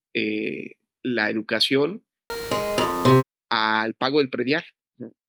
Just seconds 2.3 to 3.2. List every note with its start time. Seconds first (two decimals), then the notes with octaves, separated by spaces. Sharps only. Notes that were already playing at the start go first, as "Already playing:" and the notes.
Already playing: A#4
2.51 G#3
2.78 F2
3.05 C3